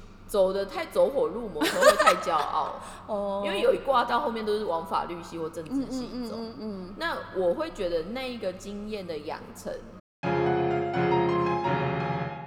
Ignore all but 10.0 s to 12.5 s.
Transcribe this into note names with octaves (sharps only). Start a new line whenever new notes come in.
F1 F2 C#3 F3 G#3 G#5
F#5
F5
F1 F2 C#3 F3 G#3 F#5
A#5
C6
G#5
F1 D#2 C#3 F#3 A#5
G#5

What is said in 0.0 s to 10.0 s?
走的太走火入魔，可能会太骄傲，哦因为有一挂到后面都是往法律系或政治嗯系走。嗯嗯嗯那我会觉得那一个经验的养成，